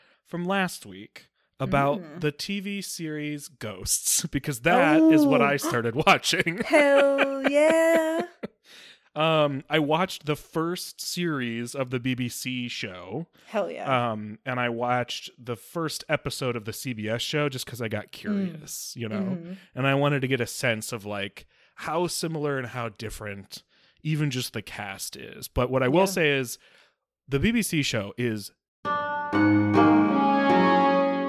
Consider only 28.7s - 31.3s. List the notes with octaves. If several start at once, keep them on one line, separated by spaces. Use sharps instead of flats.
D4
G#2 F#5
D#3 G#3 A#3
C#4 G#4
F#3 E4